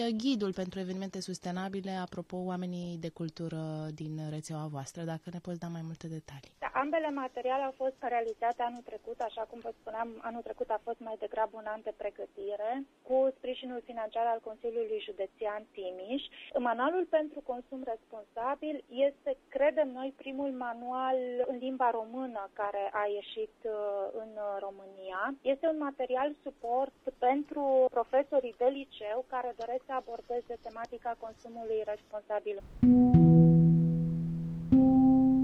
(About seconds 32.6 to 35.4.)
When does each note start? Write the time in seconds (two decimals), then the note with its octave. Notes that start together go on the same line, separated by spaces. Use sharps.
32.83 B3
33.14 E3
34.72 C4